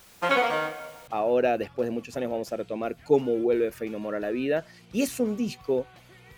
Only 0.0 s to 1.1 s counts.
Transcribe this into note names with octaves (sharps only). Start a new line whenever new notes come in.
F3
C#4
B3
A#3
D#3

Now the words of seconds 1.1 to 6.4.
ahora después de muchos años vamos a retomar cómo vuelve Fey No More a la vida. Y es un disco